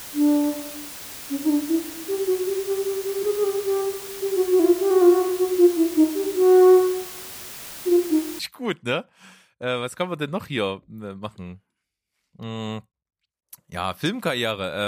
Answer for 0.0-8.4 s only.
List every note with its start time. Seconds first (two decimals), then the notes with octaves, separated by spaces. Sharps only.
0.14 D4
1.30 C#4
1.44 D#4
1.50 D4
1.69 E4
2.08 G4
2.27 F#4
2.47 G4
2.66 G4
2.85 G4
3.05 G4
3.20 G4
3.24 G#4
3.37 G#4
3.44 G4
3.64 G4
4.22 G4
4.36 F#4
4.51 F#4
4.59 E4
4.65 F4
4.80 G4
4.91 F#4
5.01 F4
5.12 F#4
5.38 F#4
5.58 F4
5.76 E4
5.96 D#4
6.15 G4
6.35 F#4
7.86 F#4
7.90 F4
8.10 D#4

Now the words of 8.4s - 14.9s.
ich gut, ne? Äh, was kann man denn noch hier äh, machen? Hm, ja, Filmkarriere.